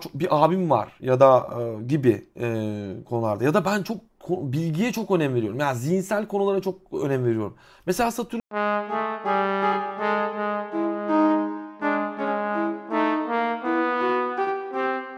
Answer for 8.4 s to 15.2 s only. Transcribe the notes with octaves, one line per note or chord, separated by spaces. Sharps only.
G#3
A3 G#4
G3 G#4
G#4
G#3 A4
G#3
G#3 E4
D#4
G#3 D4
G#3 C#4
E4
A3 D#4
A#3
B3 E4
F#4
G4
C4 G4